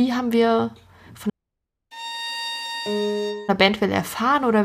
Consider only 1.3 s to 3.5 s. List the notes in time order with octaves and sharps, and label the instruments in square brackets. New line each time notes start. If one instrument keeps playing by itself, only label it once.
[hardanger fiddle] A#5
[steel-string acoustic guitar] G#3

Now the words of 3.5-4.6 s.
der Bandwelle erfahren oder